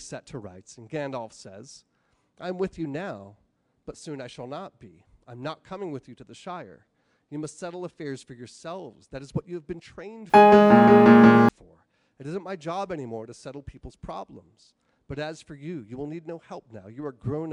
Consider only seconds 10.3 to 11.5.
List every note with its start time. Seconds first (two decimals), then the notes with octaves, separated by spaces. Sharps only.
10.34 G#3 G#5
10.52 G#3
10.70 A#2
10.88 G#3
11.06 A#2
11.24 A#2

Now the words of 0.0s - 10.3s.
set to rights. And Gandalf says, I'm with you now, but soon I shall not be. I'm not coming with you to the Shire. You must settle affairs for yourselves. That is what you have been trained